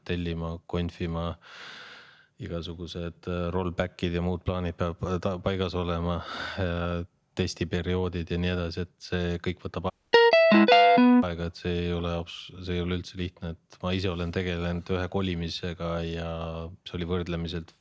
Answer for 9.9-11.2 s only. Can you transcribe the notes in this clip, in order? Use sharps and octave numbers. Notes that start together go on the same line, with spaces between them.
A#4
E5
G#3 E4
B4 F5
B3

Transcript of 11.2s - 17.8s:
aega, et see ei ole, see ei ole üldse lihtne, et ma ise olen tegelenud ühe kolimisega ja see oli võrdlemiselt